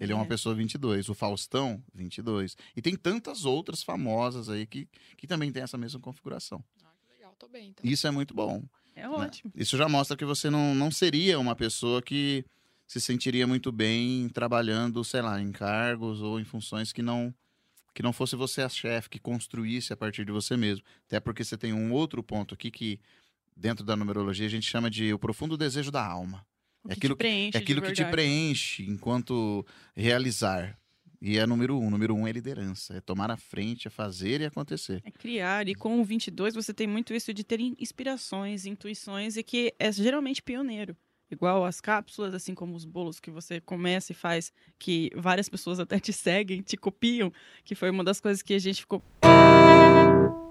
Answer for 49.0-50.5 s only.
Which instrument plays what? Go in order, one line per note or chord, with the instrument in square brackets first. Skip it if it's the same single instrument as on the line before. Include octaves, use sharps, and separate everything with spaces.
[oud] F#2 C3 D#3 [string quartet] E4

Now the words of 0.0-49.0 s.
Ele é uma é. pessoa 22. O Faustão, 22. E tem tantas outras famosas aí que, que também tem essa mesma configuração. Ah, que legal, tô bem, então. Isso é muito bom. É ótimo. Isso já mostra que você não, não seria uma pessoa que se sentiria muito bem trabalhando, sei lá, em cargos ou em funções que não que não fosse você a chefe, que construísse a partir de você mesmo. Até porque você tem um outro ponto aqui que dentro da numerologia a gente chama de o profundo desejo da alma. O É que aquilo te preenche É aquilo que te preenche enquanto realizar. E é número um. Número um é liderança. É tomar a frente, é fazer e acontecer. É criar. E com o 22 você tem muito isso de ter in- inspirações, intuições e que é geralmente pioneiro. Igual as cápsulas, assim como os bolos que você começa e faz, que várias pessoas até te seguem, te copiam, que foi uma das coisas que a gente